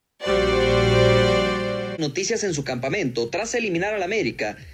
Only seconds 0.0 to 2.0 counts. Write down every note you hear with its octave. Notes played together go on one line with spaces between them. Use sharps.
A#1 G3 F#4 C5 D5